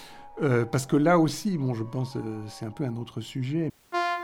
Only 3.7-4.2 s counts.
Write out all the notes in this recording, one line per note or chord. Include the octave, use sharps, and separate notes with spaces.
F4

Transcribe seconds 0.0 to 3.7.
Euh, parce que là aussi, bon, je pense, euh, c'est un peu un autre sujet,